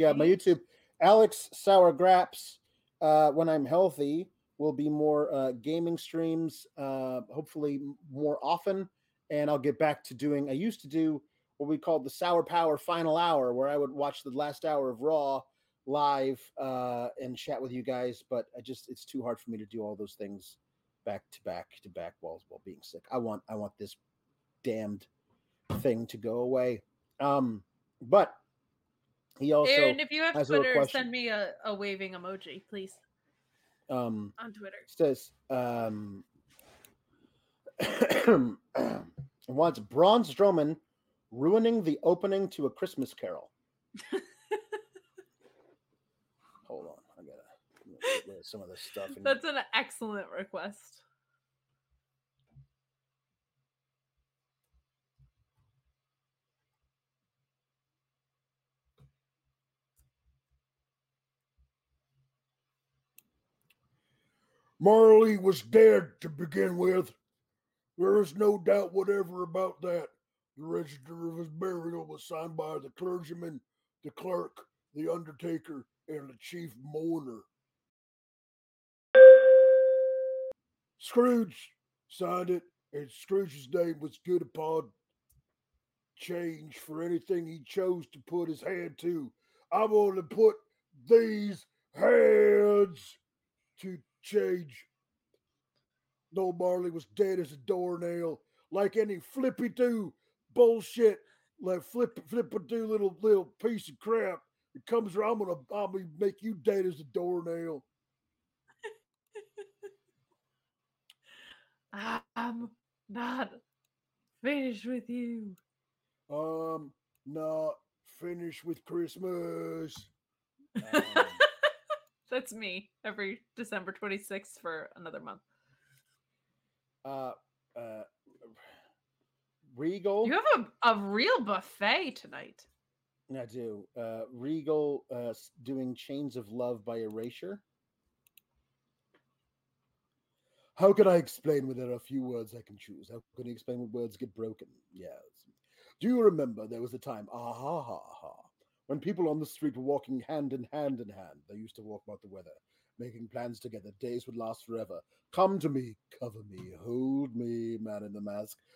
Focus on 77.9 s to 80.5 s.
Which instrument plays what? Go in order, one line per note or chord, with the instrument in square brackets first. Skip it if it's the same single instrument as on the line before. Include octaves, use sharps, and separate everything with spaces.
[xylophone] C5